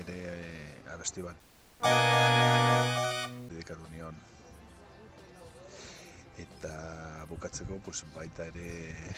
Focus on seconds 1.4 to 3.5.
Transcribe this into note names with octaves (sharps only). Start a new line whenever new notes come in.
B2 A#3 D4 D#5 F#5 G#5 D6